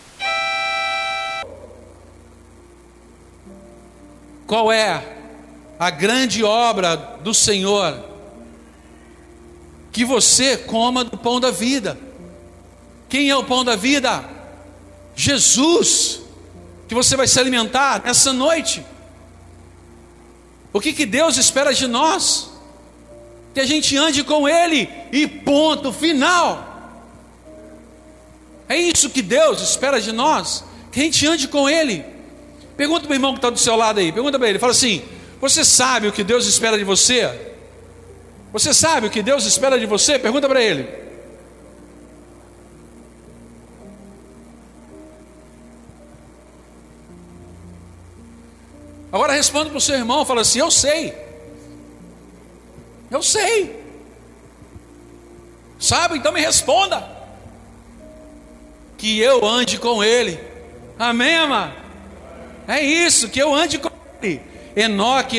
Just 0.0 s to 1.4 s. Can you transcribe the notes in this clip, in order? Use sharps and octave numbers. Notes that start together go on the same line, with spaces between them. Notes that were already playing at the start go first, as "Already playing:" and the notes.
E5 G5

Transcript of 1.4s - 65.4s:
Qual é a grande obra do Senhor? Que você coma do pão da vida. Quem é o pão da vida? Jesus, que você vai se alimentar nessa noite. O que, que Deus espera de nós? Que a gente ande com Ele e ponto final. É isso que Deus espera de nós, que a gente ande com Ele. Pergunta para o irmão que está do seu lado aí, pergunta para ele, fala assim: Você sabe o que Deus espera de você? Você sabe o que Deus espera de você? Pergunta para ele. Agora responda para o seu irmão, fala assim: Eu sei. Eu sei. Sabe? Então me responda que eu ande com Ele. Amém, amado? É isso, que eu ande com Ele. Enoque